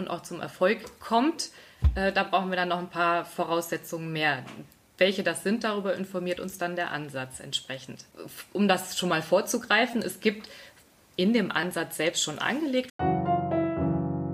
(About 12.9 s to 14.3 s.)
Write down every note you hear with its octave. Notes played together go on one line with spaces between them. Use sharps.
F#2 C#3 E3 F#4 F#5
F4 F5
E4 E5
F#2 C#3 E3